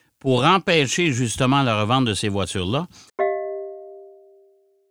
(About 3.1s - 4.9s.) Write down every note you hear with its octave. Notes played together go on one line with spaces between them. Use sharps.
G4 D#5 F5